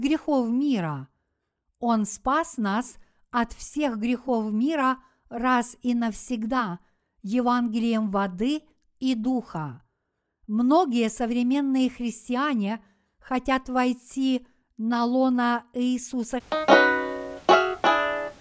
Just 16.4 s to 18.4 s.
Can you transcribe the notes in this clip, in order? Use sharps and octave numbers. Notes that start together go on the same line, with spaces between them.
D#4
C#4 D#4 F#4 B4
F#4 G#4 C#5 E5 F5
D4 E4 G#4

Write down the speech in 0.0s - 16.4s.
грехов мира? Он спас нас от всех грехов мира раз и навсегда– Евангелием воды и духа. Многие современные христиане хотят войти на лона Иисуса